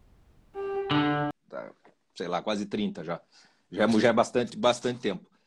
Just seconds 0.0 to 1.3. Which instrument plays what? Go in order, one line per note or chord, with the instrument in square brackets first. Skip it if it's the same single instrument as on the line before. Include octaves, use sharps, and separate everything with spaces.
[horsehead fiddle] G4
[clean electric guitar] D3 [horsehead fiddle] D4